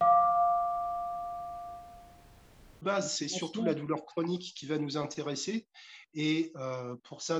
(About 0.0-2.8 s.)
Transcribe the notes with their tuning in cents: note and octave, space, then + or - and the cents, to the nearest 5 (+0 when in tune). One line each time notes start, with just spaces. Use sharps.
F5 +0 D6 +0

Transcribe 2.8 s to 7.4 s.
base, c'est surtout la douleur chronique qui va nous intéresser. Et euh, pour ça,